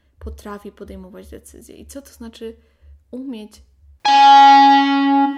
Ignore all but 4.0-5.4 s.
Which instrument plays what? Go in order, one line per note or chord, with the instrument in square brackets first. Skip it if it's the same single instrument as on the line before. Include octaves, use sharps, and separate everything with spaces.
[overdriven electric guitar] C#4 G#5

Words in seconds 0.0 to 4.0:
potrafi podejmować decyzje. I co to znaczy umieć